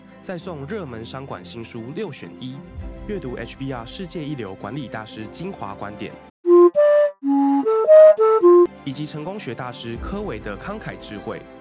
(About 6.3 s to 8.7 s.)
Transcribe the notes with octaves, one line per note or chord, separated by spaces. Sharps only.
F4
D5
C#4
A4
D#5
A4
F4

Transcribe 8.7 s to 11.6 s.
以及成功学大师科维的慷慨智慧，